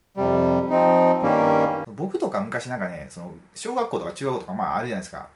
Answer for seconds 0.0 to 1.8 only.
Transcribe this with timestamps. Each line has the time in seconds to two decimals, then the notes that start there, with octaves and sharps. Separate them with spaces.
0.17 F2 C3 G3
0.70 F3 C4 D#4
1.22 G2 D#3 G3 A#3 C#4